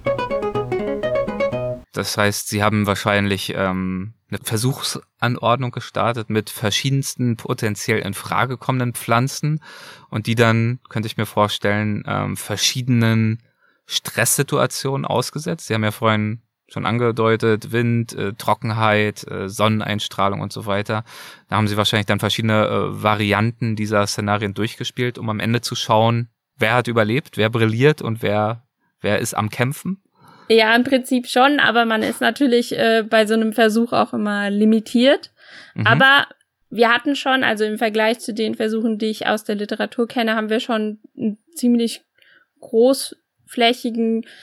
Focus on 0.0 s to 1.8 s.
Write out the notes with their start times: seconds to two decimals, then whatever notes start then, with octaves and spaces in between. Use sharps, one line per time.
0.06 B2 C#5
0.19 B4
0.30 G#3 C#5
0.42 G#4
0.54 B2 G#4
0.72 F#4
0.79 G#3
0.87 C#4
1.03 B2 D#5
1.15 C#5
1.28 G#3 B4
1.40 C#5
1.52 B2 D#5